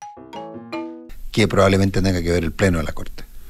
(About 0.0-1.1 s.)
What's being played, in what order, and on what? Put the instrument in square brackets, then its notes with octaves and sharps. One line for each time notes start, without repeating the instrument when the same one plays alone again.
[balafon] G#5
[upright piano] C2
[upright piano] E3 A3 C#5 [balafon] G#5 A#5
[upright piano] A#2
[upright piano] B3 [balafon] E4 D#5 A5